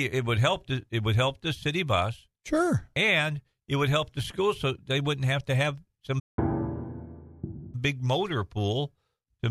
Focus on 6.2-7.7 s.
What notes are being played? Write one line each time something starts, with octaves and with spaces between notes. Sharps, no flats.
E2 A#2 C#3 E3 G3 D4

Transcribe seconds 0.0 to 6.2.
It would help the it would help the city bus, sure. and it would help the schools, so they wouldn't have to have some